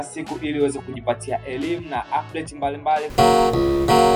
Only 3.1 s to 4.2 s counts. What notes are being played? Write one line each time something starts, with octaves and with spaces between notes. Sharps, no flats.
C#3 F#3 A#3
C#2
C#3 F#3 A#3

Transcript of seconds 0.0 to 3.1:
siku ili uweze kujipatia elimu na update mbalimbali